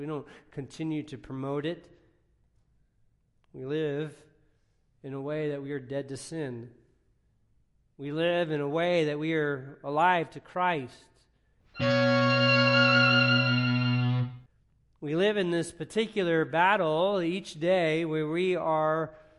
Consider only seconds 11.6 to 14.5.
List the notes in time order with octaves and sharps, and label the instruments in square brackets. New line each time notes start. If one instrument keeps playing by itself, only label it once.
[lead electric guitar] B2 [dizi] C#5 [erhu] F6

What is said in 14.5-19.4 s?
We live in this particular battle each day where we are